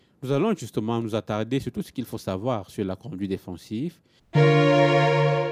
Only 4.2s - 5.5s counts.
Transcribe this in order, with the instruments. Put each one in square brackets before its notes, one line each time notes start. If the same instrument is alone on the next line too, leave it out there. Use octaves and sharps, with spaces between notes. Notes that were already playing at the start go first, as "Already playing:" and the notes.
[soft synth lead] D3 [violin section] F4 A#4 C#5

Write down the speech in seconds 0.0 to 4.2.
nous allons justement nous attarder sur tout ce qu'il faut savoir sur la conduite défensive